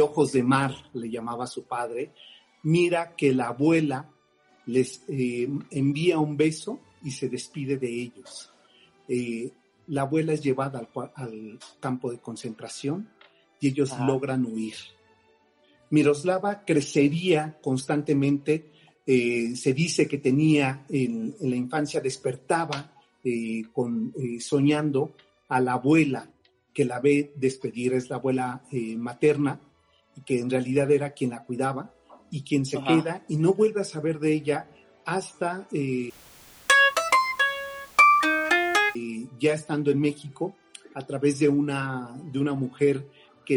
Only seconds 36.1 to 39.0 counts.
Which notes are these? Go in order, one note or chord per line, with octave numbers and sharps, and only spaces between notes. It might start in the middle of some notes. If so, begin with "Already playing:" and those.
C#5
E5
C6
C#5
D6
D#4
F4
G#4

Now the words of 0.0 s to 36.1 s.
ojos de mar, le llamaba su padre, mira que la abuela les eh, envía un beso y se despide de ellos. La abuela es llevada al, campo de concentración y ellos Ajá. logran huir. Miroslava crecería constantemente, eh, se dice que tenía en, en la infancia, despertaba eh, con, eh, soñando a la abuela que la ve despedir, es la abuela materna, y que en realidad era quien la cuidaba, y quien se Ajá. queda y no vuelve a saber de ella hasta